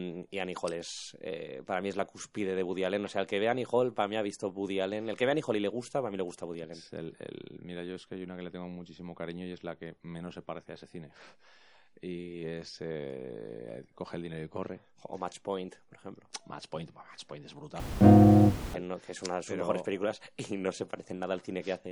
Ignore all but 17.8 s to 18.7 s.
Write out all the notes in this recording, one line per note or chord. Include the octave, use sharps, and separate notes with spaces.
G#2 B2 B3 D#4 F4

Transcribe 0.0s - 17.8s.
y Annie Hall es, eh, para mí es la cúspide de Woody Allen, o sea, el que ve Annie Hall, para mí ha visto Woody Allen, el que ve Annie Hall y le gusta, para mí le gusta Woody Allen. Es el- el- mira, yo es que hay una que le tengo muchísimo cariño y es la que menos se parece a ese cine. Y es. eh, coge el dinero y corre. O Match Point, por ejemplo. Match Point, Match Point es brutal.